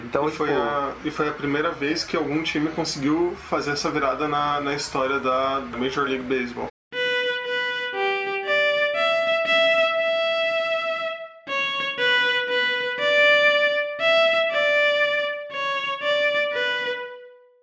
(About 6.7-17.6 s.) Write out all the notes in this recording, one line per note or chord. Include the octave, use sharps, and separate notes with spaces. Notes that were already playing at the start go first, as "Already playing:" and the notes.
B4
B4
G4
D5
E5
E5
E5
C#5
B4
B4
D5
E5
D5
C#5
D5
B4